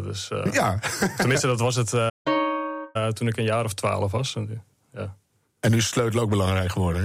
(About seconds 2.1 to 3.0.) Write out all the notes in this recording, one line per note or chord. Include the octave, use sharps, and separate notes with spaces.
D#4 C#5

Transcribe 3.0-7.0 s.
toen ik een jaar of twaalf was. En, Ja, En nu is sleutelen ook belangrijk geworden.